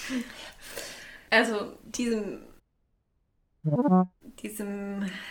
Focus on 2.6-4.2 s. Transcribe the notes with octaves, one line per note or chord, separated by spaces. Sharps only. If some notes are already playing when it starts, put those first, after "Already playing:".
D#3
D3
B3
D4
F#3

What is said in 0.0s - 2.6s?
also diesem,